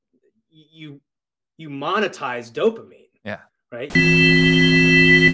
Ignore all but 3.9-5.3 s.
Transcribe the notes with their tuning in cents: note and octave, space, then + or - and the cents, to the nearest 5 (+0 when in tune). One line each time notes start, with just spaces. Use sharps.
E3 +10 C4 +0 F4 +45